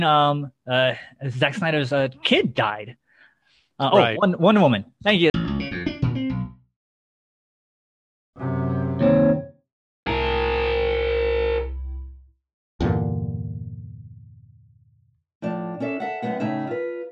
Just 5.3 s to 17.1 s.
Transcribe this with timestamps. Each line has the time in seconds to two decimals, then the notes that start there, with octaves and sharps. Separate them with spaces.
5.34 A1
5.48 C#2
5.60 C#3
5.71 F2
5.86 D4
6.02 A#2
6.15 C4
6.30 B1
8.37 F#2 C3
9.01 D#2 C4 C#5
10.07 C2 A2 E4 G#4 A#4
12.80 E2 G2 A#2 D3
15.42 A2 F3 D4
15.80 C#4 D4 A4 E5
16.00 A4 E5 F#5
16.22 F#2 A2 C#3 G#3 B3 F#5
16.40 A2 C#3 D#4 G#4 E5
16.67 F4 B4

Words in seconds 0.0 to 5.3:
um, uh, Zack Snyder's uh, kid died. Uh, oh, right. Wonder, Wonder Woman. Thank you,